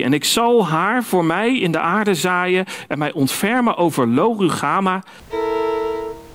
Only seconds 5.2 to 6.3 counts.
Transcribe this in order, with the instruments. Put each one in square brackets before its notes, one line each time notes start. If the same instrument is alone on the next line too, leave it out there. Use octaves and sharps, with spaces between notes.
[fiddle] E4 A#4 [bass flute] A4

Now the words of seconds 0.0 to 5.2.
En ik zal haar voor mij in de aarde zaaien en mij ontfermen over Lo-Rugama.